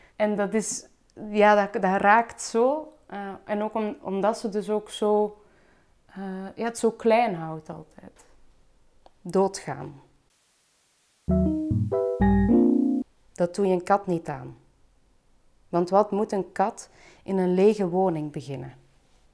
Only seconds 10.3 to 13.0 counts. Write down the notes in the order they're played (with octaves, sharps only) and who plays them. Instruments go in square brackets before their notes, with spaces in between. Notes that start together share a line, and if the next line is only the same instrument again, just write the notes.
[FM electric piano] D#2 F#3 E5
D#4
G2 A#2
G4 B4 E5
A#1 G2 G3 G4 G#5 A#6
A#3 C4 D4 F4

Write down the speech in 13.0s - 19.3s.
Dat doe je een kat niet aan. Want wat moet een kat in een lege woning beginnen?